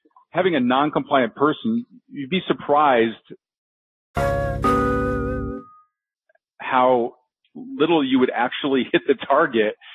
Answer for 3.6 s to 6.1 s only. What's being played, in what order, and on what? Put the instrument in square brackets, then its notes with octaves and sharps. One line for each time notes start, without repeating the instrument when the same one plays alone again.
[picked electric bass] G#1 C#2 [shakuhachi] C#5 [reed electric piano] F5
[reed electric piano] A#3 C#4 G4 [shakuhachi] B4 [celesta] D#6